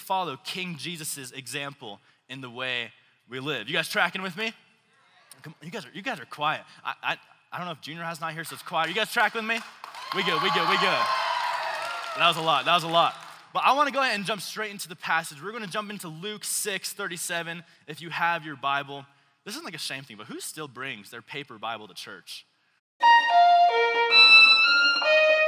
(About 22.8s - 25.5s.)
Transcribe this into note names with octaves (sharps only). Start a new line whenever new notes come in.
A#5
F5
A#4
E6
F6
D#5